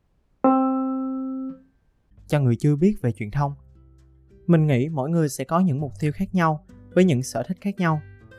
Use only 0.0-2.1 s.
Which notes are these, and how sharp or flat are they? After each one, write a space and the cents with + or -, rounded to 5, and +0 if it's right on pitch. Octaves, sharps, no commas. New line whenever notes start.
C4 +10 E6 +5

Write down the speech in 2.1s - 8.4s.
cho người chưa biết về truyền thông. Mình nghĩ mỗi người sẽ có những mục tiêu khác nhau với những sở thích khác nhau.